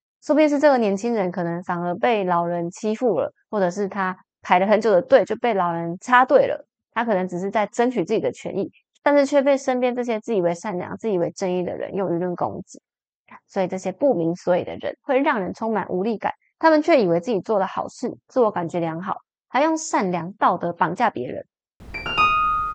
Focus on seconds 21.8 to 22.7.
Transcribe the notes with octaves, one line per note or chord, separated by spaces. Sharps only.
D7
F6
D#6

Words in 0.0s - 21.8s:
说不定是这个年轻人可能反而被老人欺负了，或者是他排了很久的队就被老人插队了。他可能只是在争取自己的权益，但是却被身边这些自以为善良、自以为正义的人用舆论攻击。所以这些不明所以的人会让人充满无力感，他们却以为自己做了好事，自我感觉良好，还用善良道德绑架别人。